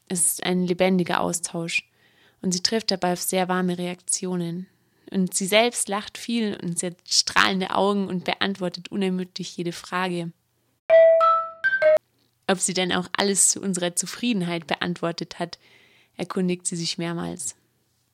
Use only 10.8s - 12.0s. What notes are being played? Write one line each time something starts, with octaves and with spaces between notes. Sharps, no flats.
E5
E6
G6
D#5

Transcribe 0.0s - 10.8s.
Es ist ein lebendiger Austausch. Und sie trifft dabei auf sehr warme Reaktionen. Und sie selbst lacht viel und sie hat strahlende Augen und beantwortet unermüdlich jede Frage.